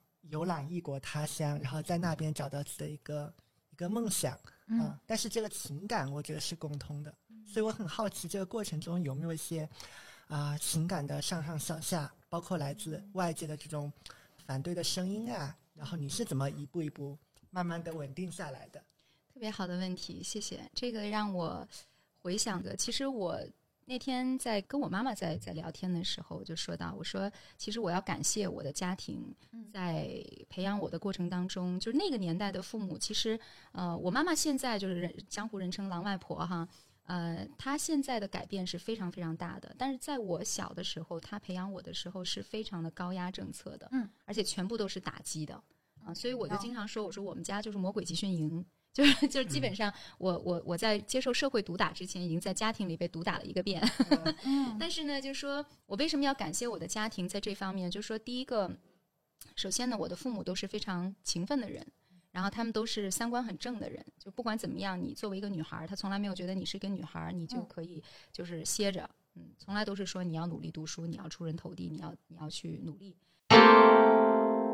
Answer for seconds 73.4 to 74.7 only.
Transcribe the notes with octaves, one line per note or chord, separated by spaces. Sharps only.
A3 A#3 C4 E4 F4 G4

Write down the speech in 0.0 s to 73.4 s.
游览异国他乡，然后在那边找到自己的一个。一个梦想啊，但是这个情感我觉得是共通的，所以我很好奇这个过程中有没有一些啊情感的上上下下，包括来自外界的这种反对的声音啊，然后你是怎么一步一步慢慢的稳定下来的？特别好的问题，谢谢。这个让我回想的，其实我。那天在跟我妈妈在在聊天的时候，我就说到，我说其实我要感谢我的家庭，在培养我的过程当中，就是那个年代的父母，其实呃，我妈妈现在就是人江湖人称“狼外婆”哈，呃，她现在的改变是非常非常大的，但是在我小的时候，她培养我的时候是非常的高压政策的，嗯，而且全部都是打击的啊，所以我就经常说，我说我们家就是魔鬼集训营。就是就是基本上，我我我在接受社会毒打之前，已经在家庭里被毒打了一个遍。但是呢，就是说我为什么要感谢我的家庭在这方面？就是说，第一个，首先呢，我的父母都是非常勤奋的人，然后他们都是三观很正的人。就不管怎么样，你作为一个女孩，她从来没有觉得你是一个女孩，你就可以就是歇着。嗯，从来都是说你要努力读书，你要出人头地，你要你要去努力。